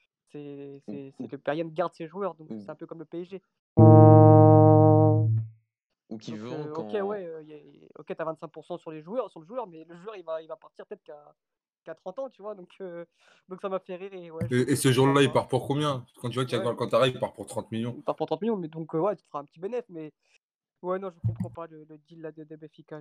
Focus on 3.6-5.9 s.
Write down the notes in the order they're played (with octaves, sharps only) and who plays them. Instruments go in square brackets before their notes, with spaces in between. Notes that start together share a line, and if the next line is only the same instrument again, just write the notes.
[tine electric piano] A2 [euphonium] D#3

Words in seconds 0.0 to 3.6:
C'est c'est- c'est- le Bayern garde ses joueurs, donc c'est un peu comme le PSG.